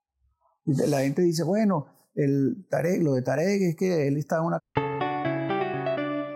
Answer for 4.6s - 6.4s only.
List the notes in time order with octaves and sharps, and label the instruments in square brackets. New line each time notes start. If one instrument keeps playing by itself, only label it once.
[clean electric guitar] C#3 A4
D4 F#4
C#3 E4
G3 G4
F#4
C#3
E5
D4 D5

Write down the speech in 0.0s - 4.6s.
la gente dice, bueno, el Tarek, lo de Tarek es que él está en una